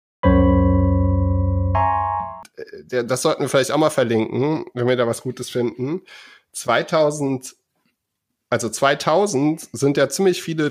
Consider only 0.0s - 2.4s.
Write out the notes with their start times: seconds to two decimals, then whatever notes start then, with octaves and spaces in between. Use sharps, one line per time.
0.23 C#2 F#2 C5 C#5 B5
1.75 E5 G#5 A#5 C6 C#6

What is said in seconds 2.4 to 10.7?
äh, der, das sollten wir vielleicht auch mal verlinken, wenn wir da was Gutes finden. 2000 also 2000 sind ja ziemlich viele